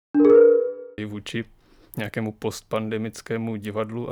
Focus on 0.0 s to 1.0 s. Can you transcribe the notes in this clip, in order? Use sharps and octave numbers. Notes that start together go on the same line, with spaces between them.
D4
A#4
G#4
A#4
B4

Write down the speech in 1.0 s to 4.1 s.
i vůči nějakému postpandemickému divadlu